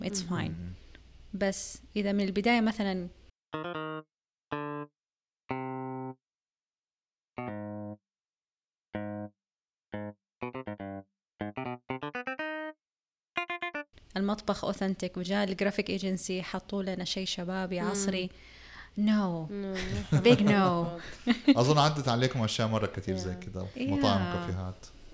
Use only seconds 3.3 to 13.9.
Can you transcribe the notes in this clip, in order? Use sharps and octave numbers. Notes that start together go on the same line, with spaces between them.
D#3
F3
D#3
D3
C3
B2
G#2
G#2
G#2
B2
C3
G#2
G2
G#2
C3
B2
C3
D3
B3
C4
D#4
F4
F4
F4
D4